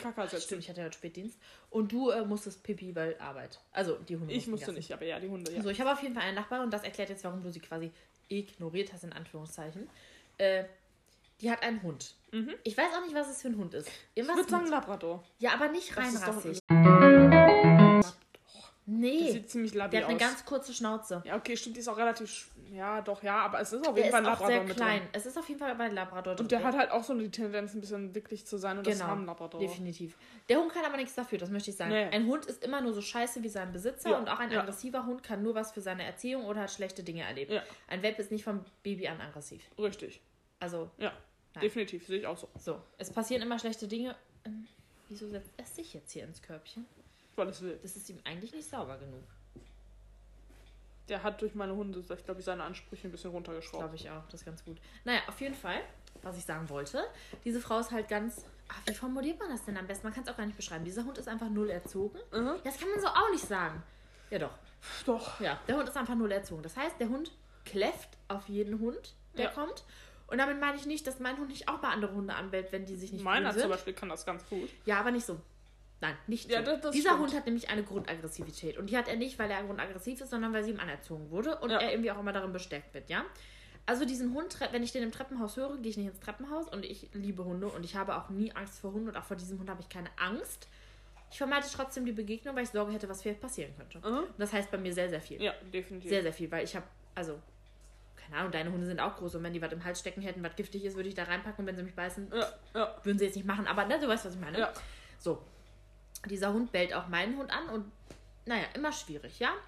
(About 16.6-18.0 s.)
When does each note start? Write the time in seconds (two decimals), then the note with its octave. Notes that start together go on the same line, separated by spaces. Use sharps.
16.70 E3
16.85 F#3
17.01 C#4
17.17 E2
17.32 E4
17.48 G#4
17.64 E3
17.79 G#3